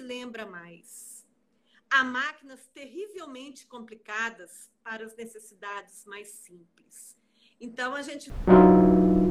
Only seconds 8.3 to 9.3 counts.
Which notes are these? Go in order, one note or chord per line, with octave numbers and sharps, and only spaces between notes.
F#3 D4 D#4 F4 B4 E5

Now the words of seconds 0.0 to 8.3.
lembra mais Há máquinas terrivelmente complicadas para as necessidades mais simples. Então a gente